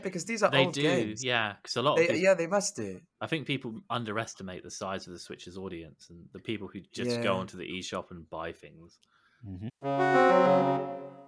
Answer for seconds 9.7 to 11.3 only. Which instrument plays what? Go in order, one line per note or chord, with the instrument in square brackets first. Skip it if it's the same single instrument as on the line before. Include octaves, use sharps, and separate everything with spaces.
[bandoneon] C#3
F#4
C4
F#3
C#3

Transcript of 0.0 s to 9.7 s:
Because these are they old do, games. yeah. Because a lot of They, people, yeah, they must do. I think people underestimate the size of the Switch's audience and the people who just Yeah. go onto the eShop and buy things. Mhm.